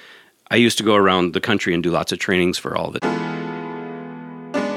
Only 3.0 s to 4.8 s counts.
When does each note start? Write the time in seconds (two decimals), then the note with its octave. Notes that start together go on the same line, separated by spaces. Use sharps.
3.02 E3 G#3 B3 F4 A4
4.54 G#3 B3 D4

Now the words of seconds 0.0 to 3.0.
I used to go around the country and do lots of trainings for all the